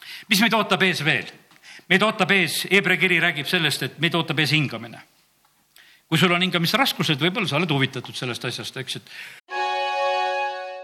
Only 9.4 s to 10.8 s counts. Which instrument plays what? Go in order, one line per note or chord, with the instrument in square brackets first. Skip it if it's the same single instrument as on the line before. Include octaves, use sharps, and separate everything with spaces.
[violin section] F#4 C#5 [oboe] G#5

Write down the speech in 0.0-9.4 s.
mis meid ootab ees veel? meid ootab ees, Hebra kiri räägib sellest, et meid ootab ees hingamine kui sul on hingamisraskused, võib-olla sa oled huvitatud sellest asjast, eks, et,